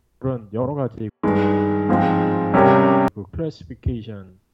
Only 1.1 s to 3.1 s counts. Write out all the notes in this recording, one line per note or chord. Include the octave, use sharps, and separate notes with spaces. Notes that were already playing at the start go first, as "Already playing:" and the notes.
G2 D#3 G#3
G#2 F3 G#3 C4
C3 G3 C#4 G4 A#4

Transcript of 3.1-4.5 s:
그 classification